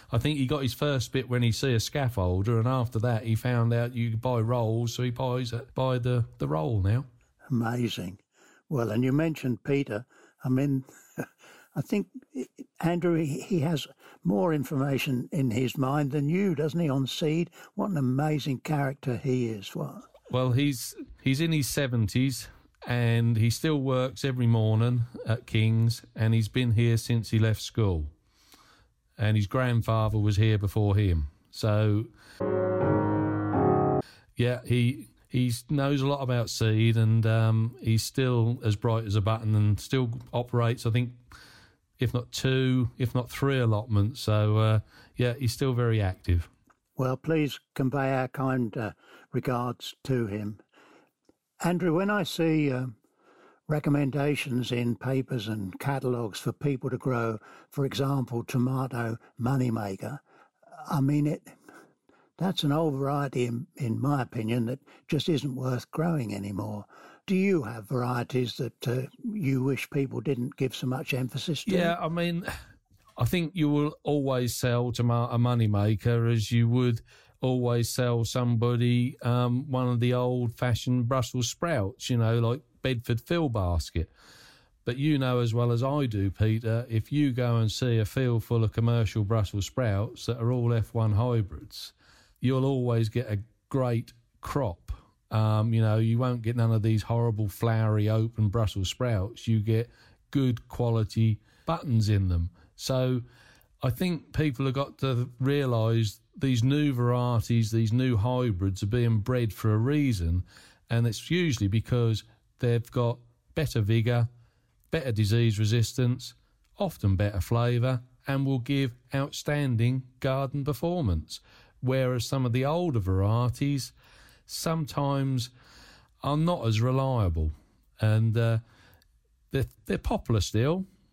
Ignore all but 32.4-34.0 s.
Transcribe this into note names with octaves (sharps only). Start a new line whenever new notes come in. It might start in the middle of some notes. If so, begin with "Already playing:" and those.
Already playing: G#2 F#3 C#4 G#4 C5
G#1 G#2 D#3
F2 C#3 G#3 D#4 F#4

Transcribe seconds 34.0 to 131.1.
yeah, he he knows a lot about seed, and um, he's still as bright as a button, and still operates. I think if not two, if not three allotments. So, uh, yeah, he's still very active. Well, please convey our kind uh, regards to him. Andrew, when I see uh, recommendations in papers and catalogues for people to grow, for example, tomato moneymaker, I mean it. That's an old variety, in, in my opinion, that just isn't worth growing anymore. Do you have varieties that uh, you wish people didn't give so much emphasis to? Yeah, I mean, I think you will always sell tomato moneymaker as you would always sell somebody um, one of the old fashioned Brussels sprouts, you know, like Bedford Fillbasket. But you know as well as I do, Peter, if you go and see a field full of commercial Brussels sprouts that are all F1 hybrids, you'll always get a great crop. Um, you know, you won't get none of these horrible flowery open Brussels sprouts. You get good quality buttons in them. So I think people have got to realise these new varieties, these new hybrids are being bred for a reason. And it's usually because they've got better vigour, better disease resistance, often better flavour, and will give outstanding garden performance. Whereas some of the older varieties sometimes are not as reliable. And uh, they're, they're popular still,